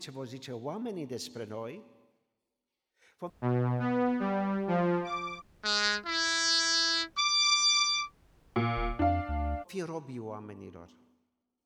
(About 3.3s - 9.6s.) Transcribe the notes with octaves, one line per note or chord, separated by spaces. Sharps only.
B2
B3
G3
F3
D6
G#3
E4
D6
A#2
D#1
F2 D4 F5
D2